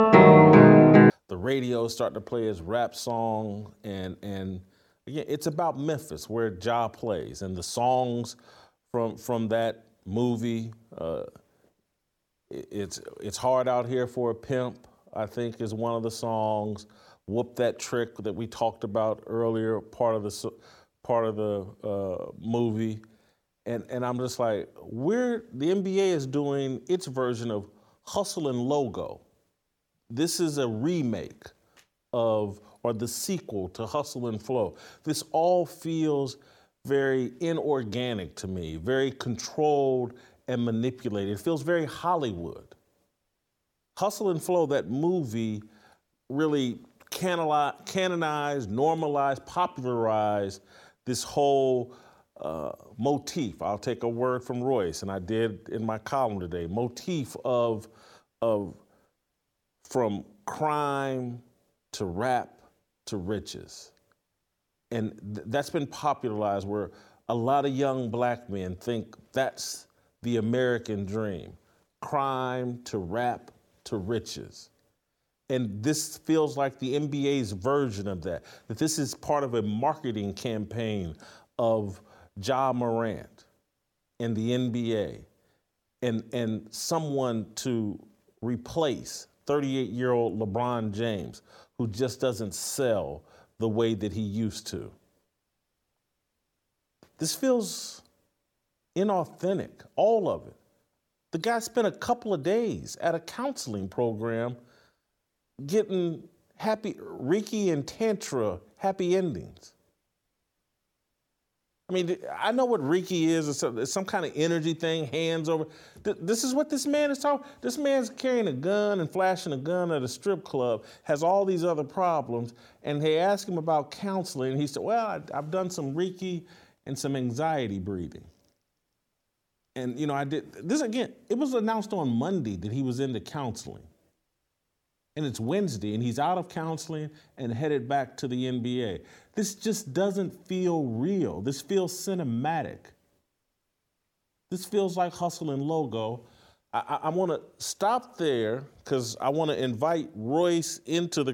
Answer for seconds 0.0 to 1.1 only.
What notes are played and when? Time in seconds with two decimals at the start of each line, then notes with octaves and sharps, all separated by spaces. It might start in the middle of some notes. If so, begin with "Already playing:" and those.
Already playing: A3
0.13 G2 D#3 F#3
0.53 B2 G#3
0.94 B2 G#3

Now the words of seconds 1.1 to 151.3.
the radio starting to play his rap song and and again it's about Memphis where Ja plays and the songs from from that movie. Uh, it's it's hard out here for a pimp. I think, is one of the songs. Whoop that trick that we talked about earlier, part of the part of the uh, movie, and and I'm just like, we're the NBA is doing its version of Hustle and Logo. This is a remake of or the sequel to Hustle and Flow. This all feels very inorganic to me, very controlled and manipulated. It feels very Hollywood. Hustle and Flow, that movie, really canonized, normalized, popularized this whole uh, motif. I'll take a word from Royce, and I did in my column today. Motif of of from crime to rap to riches, and th- that's been popularized where a lot of young black men think that's the American dream: crime to rap to riches. And this feels like the NBA's version of that, that this is part of a marketing campaign of Ja Morant and the NBA and, and someone to replace 38 year old LeBron James, who just doesn't sell the way that he used to. This feels inauthentic, all of it. The guy spent a couple of days at a counseling program getting happy Ricky and Tantra happy endings. I mean, I know what Ricky is. It's, some, some kind of energy thing, hands over. This is what this man is talking. This man's carrying a gun and flashing a gun at a strip club, has all these other problems, and they ask him about counseling. And he said, Well, I, I've done some Reiki and some anxiety breathing. And, you know, I did this again. It was announced on Monday that he was into counseling and it's Wednesday, and he's out of counseling and headed back to the NBA. This just doesn't feel real. This feels cinematic. This feels like hustle and logo. I, I, I want to stop there because I want to invite Royce into the